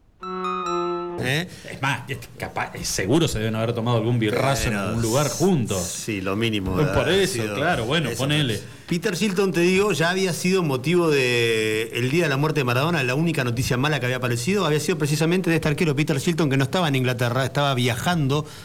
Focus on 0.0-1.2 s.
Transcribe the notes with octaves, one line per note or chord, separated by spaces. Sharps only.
F#3 E6
D#6
F3 E6